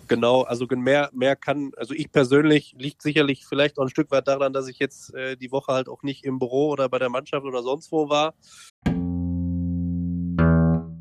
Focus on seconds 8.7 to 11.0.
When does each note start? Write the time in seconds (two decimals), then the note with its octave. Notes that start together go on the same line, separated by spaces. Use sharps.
8.86 F2
10.38 E2